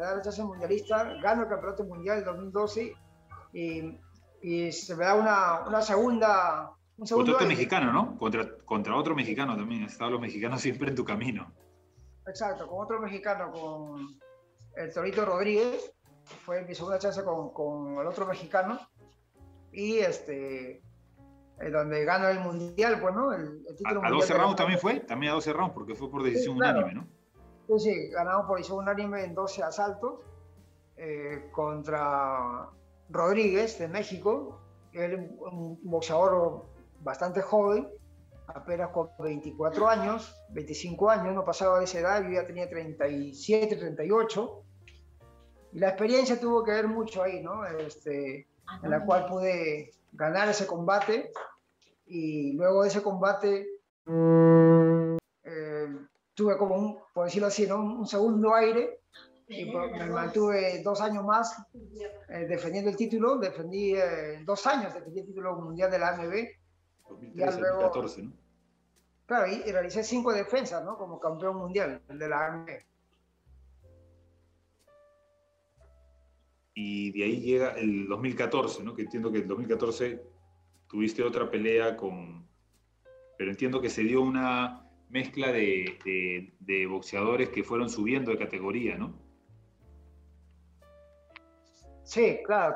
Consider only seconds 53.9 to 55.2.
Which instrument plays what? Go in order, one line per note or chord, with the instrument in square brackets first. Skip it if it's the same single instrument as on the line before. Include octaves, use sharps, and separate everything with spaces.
[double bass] E3